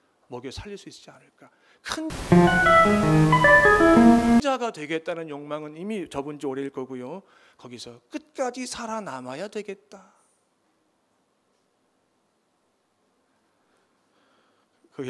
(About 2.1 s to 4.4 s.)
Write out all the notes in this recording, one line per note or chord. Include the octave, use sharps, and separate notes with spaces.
F3
F#5
E5
G#3
D#3
B5
D5
G#4
E4
A#3
A#3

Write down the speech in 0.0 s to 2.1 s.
먹여 살릴 수 있지 않을까. 큰